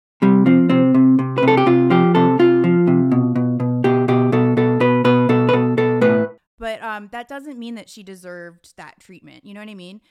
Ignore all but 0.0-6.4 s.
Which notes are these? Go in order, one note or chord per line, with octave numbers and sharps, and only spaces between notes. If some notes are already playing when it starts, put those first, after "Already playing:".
C3 G3
F3 C4
C3 C4
C3
C3
B4
C3 A4
G4
C3 F4
F3 G4
C3 A4
C3 F4
F3
C3
B2
B2
B2
B2 G4
B2 G4
B2 A4
B2 A4
B2 B4
B2 B4
B2 A4
B4
B2 A4
B2 A4
A2 B4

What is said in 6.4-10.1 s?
but um, that doesn't mean that she deserved that treatment. You know what I mean?